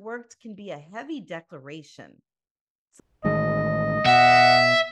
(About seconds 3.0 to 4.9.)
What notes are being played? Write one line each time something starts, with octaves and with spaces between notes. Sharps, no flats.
A1 D#3 G#3 D#5
B2 E5 F#5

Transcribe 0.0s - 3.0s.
worked can be a heavy declaration. It's